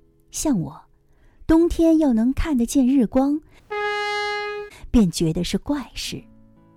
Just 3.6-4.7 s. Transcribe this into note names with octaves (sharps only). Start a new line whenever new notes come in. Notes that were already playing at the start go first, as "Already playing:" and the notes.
G#4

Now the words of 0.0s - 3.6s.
像我，冬天要能看得见日光，